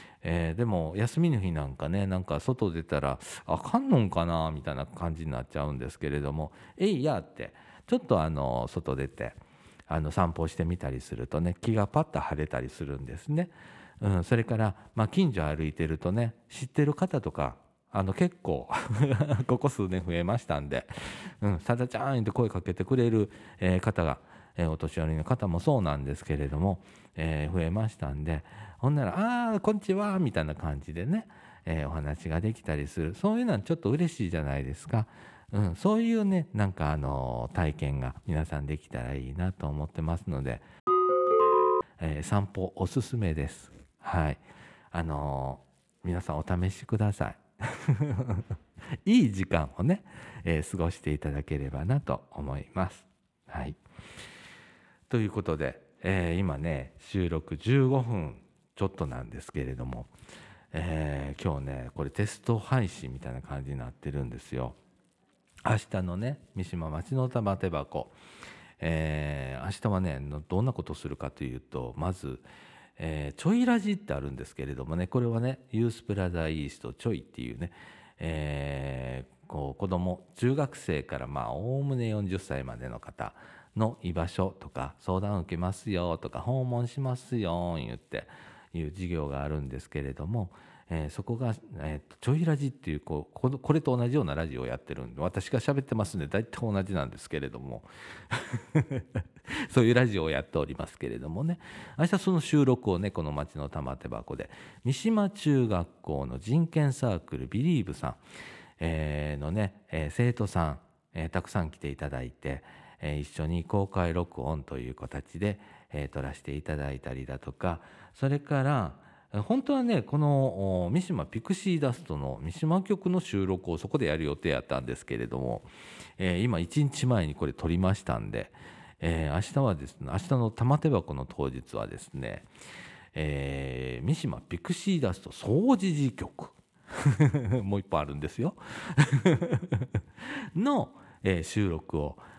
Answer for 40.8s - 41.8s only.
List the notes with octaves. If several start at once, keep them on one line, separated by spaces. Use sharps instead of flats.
F#4 D#6
C5
A4 D#6
C6
F#4 B5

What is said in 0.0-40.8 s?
えーでも休みの日なんかねなんか外出たらあかんのんかなみたいな感じになっちゃうんですけれども「えいや」ってちょっとあの外出てあの散歩してみたりするとね気がパッと晴れたりするんですね。うん、それから、まあ、近所歩いてるとね知ってる方とかあの結構ここ数年増えましたんで「うん、さだちゃん」って声かけてくれる、えー方が、えお年寄りの方もそうなんですけれども、え増えましたんでほんなら「ああこんにちは」みたいな感じでね、えお話ができたりするそういうのはちょっと嬉しいじゃないですか。うん、そういうねなんかあの体験が皆さんできたらいいなと思ってますので、